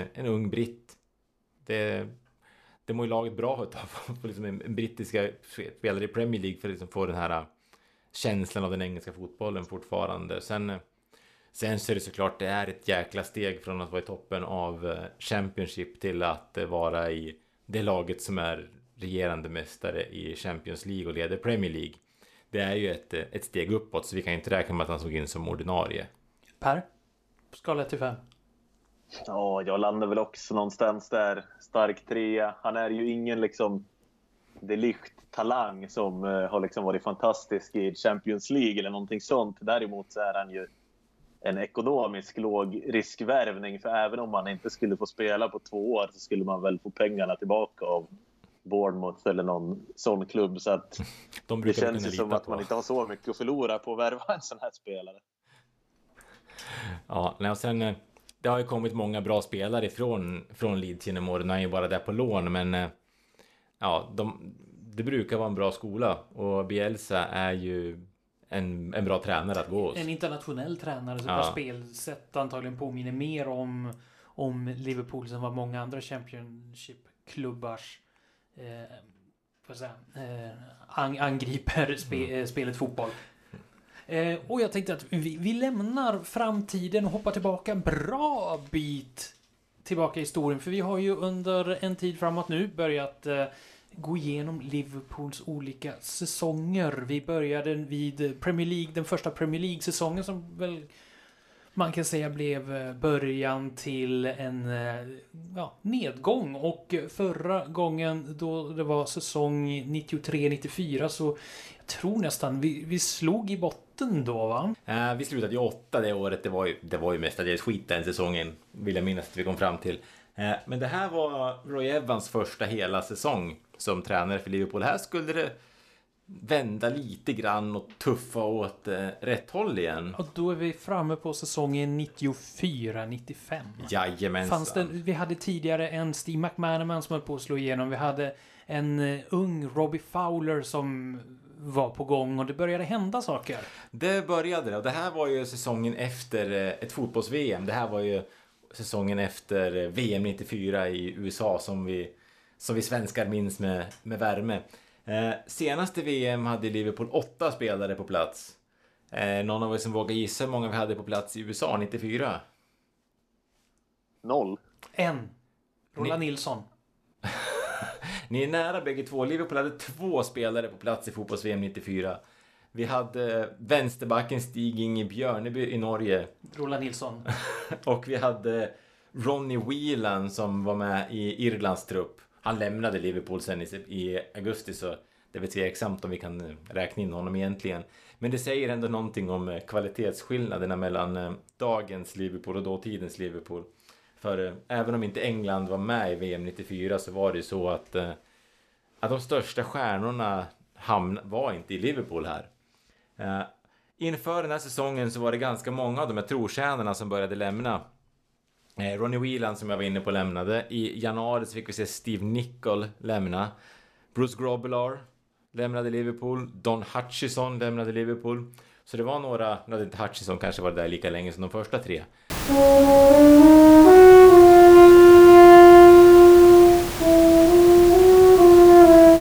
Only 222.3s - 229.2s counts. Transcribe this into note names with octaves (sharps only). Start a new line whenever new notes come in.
C#4
C#4
D4
D#4
F#4
F4
E4
F4
F#4
F4
E4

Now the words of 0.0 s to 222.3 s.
en ung britt. Det, det mår ju laget bra utav liksom en, brittiska spelare i Premier League för att liksom få den här äh, känslan av den engelska fotbollen fortfarande. Sen, sen så är det såklart det är ett jäkla steg från att vara i toppen av äh, Championship till att äh, vara i det laget som är regerande mästare i Champions League och leder Premier League. Det är ju ett, ett steg uppåt så vi kan inte räkna med att han såg in som ordinarie. Per? På skala 1 till 5? Ja, jag landar väl också någonstans där. Stark trea. Han är ju ingen liksom delikt talang som uh, har liksom varit fantastisk i Champions League eller någonting sånt. Däremot så är han ju en ekonomisk låg riskvärvning. För även om man inte skulle få spela på två år så skulle man väl få pengarna tillbaka av Bournemouth eller någon sån klubb. Så att De det känns ju som att på. man inte har så mycket att förlora på att värva en sån här spelare. Ja, och sen eh, det har ju kommit många bra spelare från, från Leeds genom åren. Han är ju bara där på lån, men eh, ja, de, det brukar vara en bra skola och Bielsa är ju en, en bra tränare att gå hos. En internationell tränare som ja. spelsätt antagligen påminner mer om, om Liverpool än vad många andra Championship-klubbars eh, säga, eh, angriper spe, mm. Eh, spelet fotboll. Eh, och jag tänkte att vi, vi lämnar framtiden och hoppar tillbaka en bra bit tillbaka i historien. För vi har ju under en tid framåt nu börjat eh, gå igenom Liverpools olika säsonger. Vi började vid Premier League, den första Premier League-säsongen som väl man kan säga blev eh, början till en eh, ja, nedgång. Och förra gången då det var säsong 93-94 så jag tror nästan vi, vi slog i botten då va? Eh, vi slutade ju åtta det året. Det var ju, det var ju mestadels skit den säsongen. Vill jag minnas att vi kom fram till. Men det här var Roy Evans första hela säsong som tränare för Liverpool. Här skulle det vända lite grann och tuffa åt eh, rätt håll igen. Och då är vi framme på säsongen 94-95. Jajamensan. Fanns det, vi hade tidigare en Steve McManaman som höll på att slå igenom. Vi hade en uh, ung Robbie Fowler som var på gång och det började hända saker. Det började det och det här var ju säsongen efter eh, ett fotbolls-VM. Det här var ju säsongen efter eh, VM 94 i USA som vi, som vi svenskar minns med, med värme. Eh, senaste VM hade Liverpool åtta spelare på plats. Eh, någon av er som vågar gissa hur många vi hade på plats i USA 94? Noll. En. Rolla Ni- Nilsson. Ni är nära bägge två. Liverpool hade två spelare på plats i fotbolls-VM 94. Vi hade vänsterbacken Stig-Inge Björneby i Norge. Rolla Nilsson. Och vi hade Ronnie Whelan som var med i Irlands trupp. Han lämnade Liverpool sen i, i augusti så det är väl tveksamt om vi kan eh, räkna in honom egentligen. Men det säger ändå någonting om eh, kvalitetsskillnaderna mellan eh, dagens Liverpool och dåtidens Liverpool. För även om inte England var med i VM 94 så var det ju så att, att de största stjärnorna hamn, var inte i Liverpool här. Inför den här säsongen så var det ganska många av de här trotjänarna som började lämna. Eh, Ronnie Whelan som jag var inne på lämnade. I januari så fick vi se Steve Nichol lämna. Bruce Grobelar lämnade Liverpool. Don Hutchison lämnade Liverpool. Så det var några, nu hade inte Hutchison kanske varit där lika länge som de första tre.